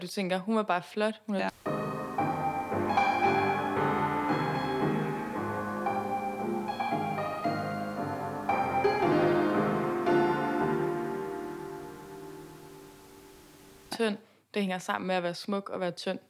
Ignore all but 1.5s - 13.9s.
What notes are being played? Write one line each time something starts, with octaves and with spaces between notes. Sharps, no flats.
D2 C3 D#3 G#3 D#5
G1 F2 D#3 G5
G1 G2 F3 G#3
G#5
G5
G#1 G2 D3 G3 G#5
F2 D3 G#3
C2 C3 D#3 G3 G#5
G#5
D#2 D#3 G#3
G#1 G#2 F3
A#1 G#2 G3 G5
C2 A#2 F3 G#3
G#5
G5
G#1 G2 D#3 G#3 F5
D#5
G#1 G#2 D#3 F5
G#1 G2 D3
F1 F2 C3 G3 G5
G#4
A#1 G#2 D#3 F4
D#4
F4
D2 C3 D#3 G#3
D#2 D3 F3 G#3 F4
D#2 D#3 G3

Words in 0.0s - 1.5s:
du tænker, hun er bare flot, hun er ja.